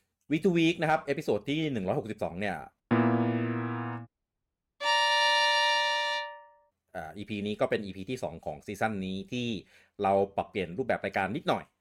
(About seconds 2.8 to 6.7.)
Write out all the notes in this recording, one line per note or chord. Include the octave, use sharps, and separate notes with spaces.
A#2 A#3 B3 E4
D5 A#5